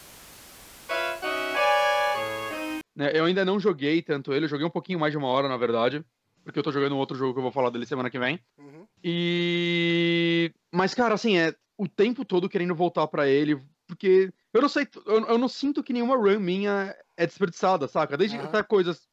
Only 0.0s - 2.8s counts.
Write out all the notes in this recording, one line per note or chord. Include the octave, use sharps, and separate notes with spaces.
F4 B4 C#5 E5 F5
C#4 D#4 F#4 D#5 E5
B4 C#5 D5 G#5
A2 G#4 C#5
C4 D#4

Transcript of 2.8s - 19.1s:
Né? Eu ainda não joguei tanto ele, eu joguei um pouquinho mais de uma hora, na verdade. Porque eu tô jogando um outro jogo que eu vou falar dele semana que vem. Uhum. E. Mas, cara, assim, é o tempo todo querendo voltar para ele. Porque eu não sei, eu, eu, não sinto que nenhuma run minha é desperdiçada, saca? Desde uhum. até coisas.